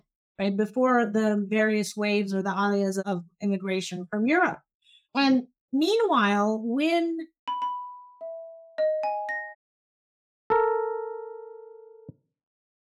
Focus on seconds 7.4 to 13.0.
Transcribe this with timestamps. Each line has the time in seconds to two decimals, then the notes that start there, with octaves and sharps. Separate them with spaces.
7.48 B5
7.62 B5
8.21 E5
8.78 D#5
9.03 G#5
9.29 A#6
10.50 A4 A#4